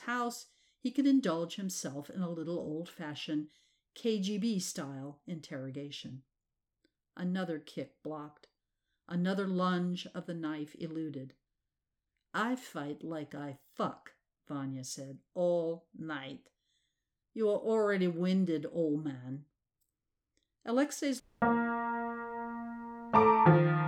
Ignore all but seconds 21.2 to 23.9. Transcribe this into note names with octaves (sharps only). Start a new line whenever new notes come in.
A#3
A3 A5 A#5 D6
D#3 F3